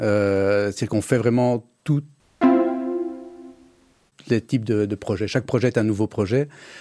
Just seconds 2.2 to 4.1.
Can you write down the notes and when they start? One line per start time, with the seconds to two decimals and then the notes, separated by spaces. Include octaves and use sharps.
2.41 C4 E4 F4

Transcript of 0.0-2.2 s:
Euh, c'est qu'on fait vraiment tous